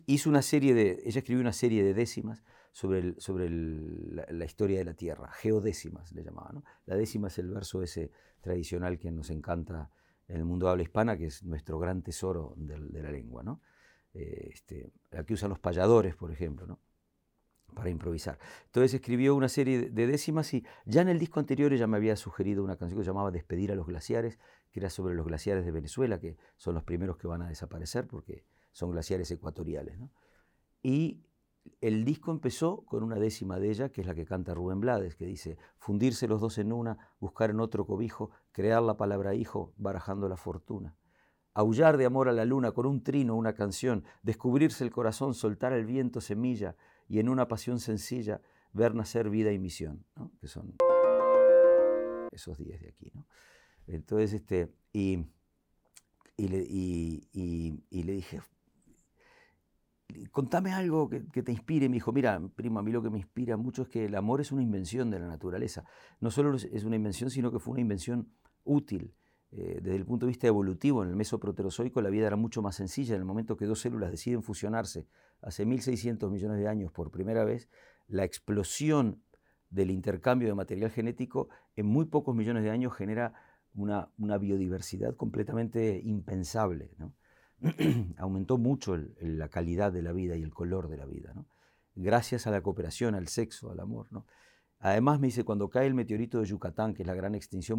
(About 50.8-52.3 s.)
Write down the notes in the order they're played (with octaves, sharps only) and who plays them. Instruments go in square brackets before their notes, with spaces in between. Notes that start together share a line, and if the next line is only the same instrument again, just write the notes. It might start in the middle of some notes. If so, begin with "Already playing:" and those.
Already playing: [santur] F3 C5
D4 F5
A#3 D#5
A#3 C5
A#3 C5
F4
F4
D#4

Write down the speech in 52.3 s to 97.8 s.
esos días de aquí. ¿no? Entonces, este, y, y, le, dije, contame algo que, te inspire. Me dijo, mira, primo, a mí lo que me inspira mucho es que el amor es una invención de la naturaleza. No solo es una invención, sino que fue una invención útil. Eh, desde el punto de vista evolutivo, en el mesoproterozoico la vida era mucho más sencilla. En el momento que dos células deciden fusionarse hace 1.600 millones de años por primera vez, la explosión del intercambio de material genético en muy pocos millones de años genera una, biodiversidad completamente impensable. Aumentó mucho la calidad de la vida y el color de la vida, gracias a la cooperación, al sexo, al amor. Además me dice, cuando cae el meteorito de Yucatán, que es la gran extinción,